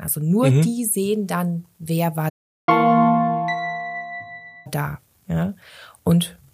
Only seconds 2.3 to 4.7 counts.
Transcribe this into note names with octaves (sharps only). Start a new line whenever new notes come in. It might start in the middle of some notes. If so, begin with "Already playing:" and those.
E3 A#3 F5 A5 C6 C#6
B6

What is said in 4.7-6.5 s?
da. Ja? Und